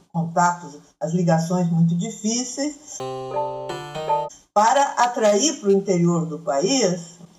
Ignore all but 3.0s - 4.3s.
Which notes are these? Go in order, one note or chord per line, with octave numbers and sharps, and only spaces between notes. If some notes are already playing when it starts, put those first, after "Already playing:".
Already playing: C3 C4
A4 D5 A5
D3 D4 F4
D#3 D#4
A4 D5 A5